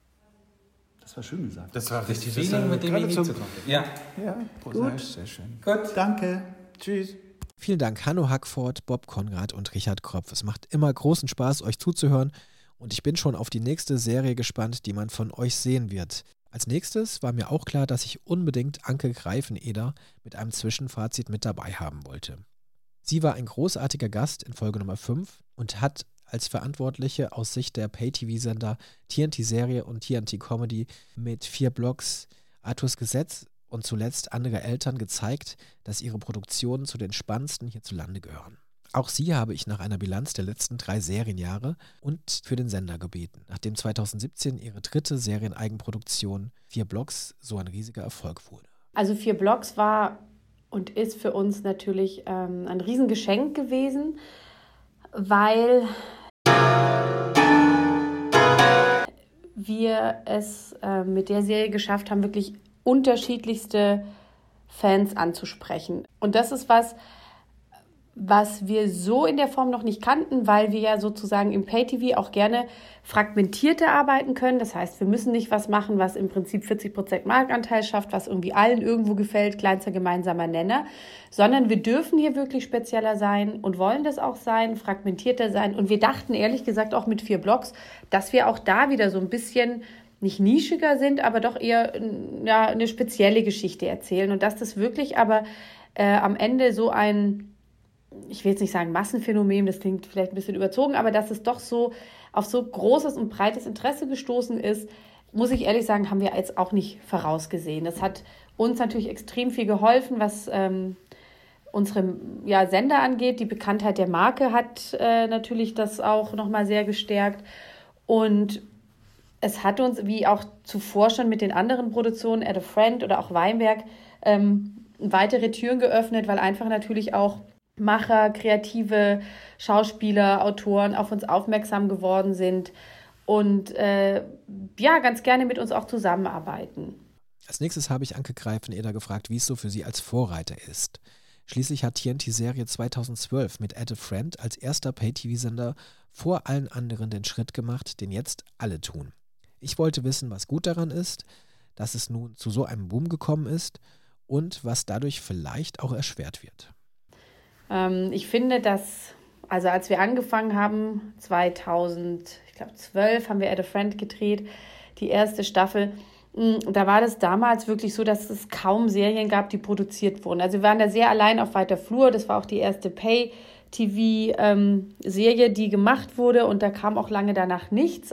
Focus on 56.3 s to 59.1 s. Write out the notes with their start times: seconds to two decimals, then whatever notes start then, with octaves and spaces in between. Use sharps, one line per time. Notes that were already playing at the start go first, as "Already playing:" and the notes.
56.46 C3 E3 F#3 A#3 F4 G#4
57.35 F2 D#3 B3 D4 A4 G#5
58.32 G#2 C3 B3 F4 G#4 B4
58.58 F#3 A#3 C4 B4 C#5 F#5